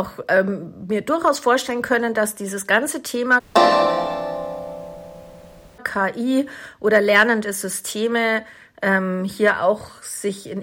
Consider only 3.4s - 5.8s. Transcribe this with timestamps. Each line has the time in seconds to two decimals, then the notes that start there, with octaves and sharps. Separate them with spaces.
3.55 E3 F3 C4 D4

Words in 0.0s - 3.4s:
auch ähm, mir durchaus vorstellen können, dass dieses ganze Thema